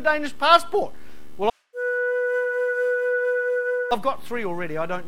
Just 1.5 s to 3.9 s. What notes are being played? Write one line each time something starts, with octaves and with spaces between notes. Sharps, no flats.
B4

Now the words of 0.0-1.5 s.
Danish passport? Well,